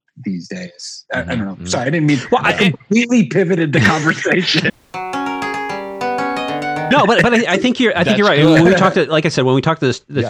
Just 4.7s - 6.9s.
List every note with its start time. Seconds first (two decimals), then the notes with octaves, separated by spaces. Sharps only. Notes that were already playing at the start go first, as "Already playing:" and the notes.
4.94 F#3
5.13 C#4
5.26 A#4
5.42 G#4
5.54 G#4
5.69 G3
6.01 B3
6.18 C#4
6.36 D#5
6.48 D3
6.62 F#5
6.76 D#3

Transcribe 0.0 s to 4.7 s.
these days. I, I Mhm, don't know. mhm. Sorry, I didn't mean. Well, I I- completely pivoted the conversation.